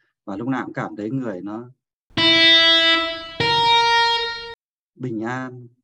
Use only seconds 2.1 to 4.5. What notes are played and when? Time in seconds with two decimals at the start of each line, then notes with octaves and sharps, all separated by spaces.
2.18 E4
3.41 A#4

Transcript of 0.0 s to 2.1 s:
Và lúc nào cũng cảm thấy người nó